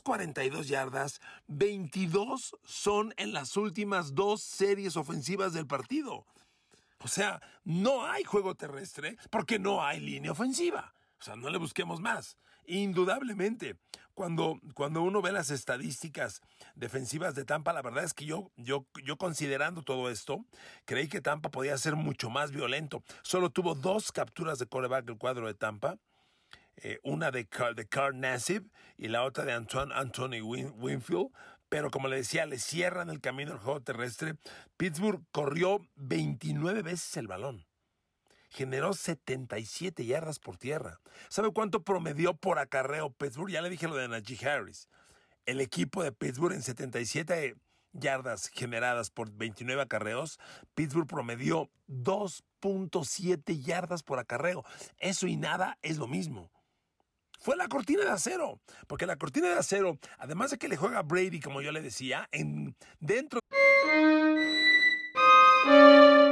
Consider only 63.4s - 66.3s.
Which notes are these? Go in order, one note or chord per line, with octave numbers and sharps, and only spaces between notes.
C#5 C7
D#4
B6
C5 D#6
C#4 D5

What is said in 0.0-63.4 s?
42 yardas, 22 son en las últimas dos series ofensivas del partido. O sea, no hay juego terrestre porque no hay línea ofensiva. O sea, no le busquemos más. Indudablemente, cuando, cuando uno ve las estadísticas defensivas de Tampa, la verdad es que yo, yo, yo considerando todo esto, creí que Tampa podía ser mucho más violento. Solo tuvo dos capturas de coreback el cuadro de Tampa. Eh, una de Carl, de Carl Nassib y la otra de Antoine Anthony Winfield. Pero como le decía, le cierran el camino al juego terrestre. Pittsburgh corrió 29 veces el balón generó 77 yardas por tierra. ¿Sabe cuánto promedió por acarreo Pittsburgh? Ya le dije lo de Najee Harris. El equipo de Pittsburgh en 77 yardas generadas por 29 acarreos, Pittsburgh promedió 2.7 yardas por acarreo. Eso y nada es lo mismo fue la cortina de acero. Porque la cortina de acero, además de que le juega Brady, como yo le decía, en, dentro